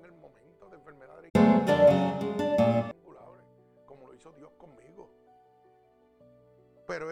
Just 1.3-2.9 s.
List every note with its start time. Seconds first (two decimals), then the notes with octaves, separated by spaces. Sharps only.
1.35 D3 F#3 G#3 A3 B3 C5
1.67 F2 D3 D4 A#4 D5 D#5
1.87 C#3 F#3
2.21 G#3
2.39 D4
2.58 A#2 A3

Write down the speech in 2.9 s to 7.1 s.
ingulables, como lo hizo Dios conmigo. Pero